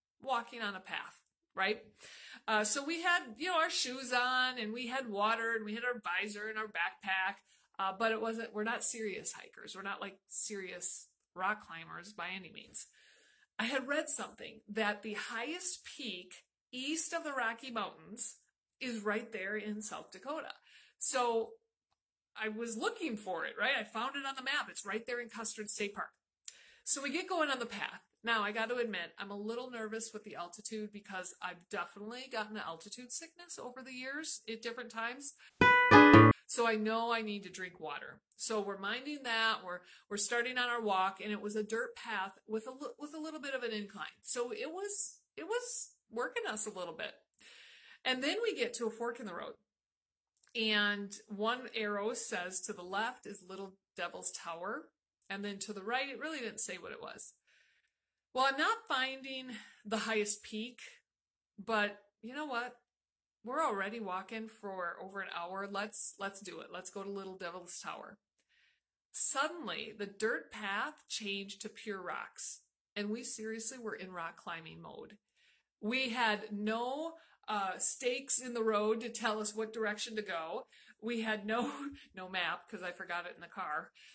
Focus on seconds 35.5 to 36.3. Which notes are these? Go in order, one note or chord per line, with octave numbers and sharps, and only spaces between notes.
B4
D4 G#4 B4 D5
A2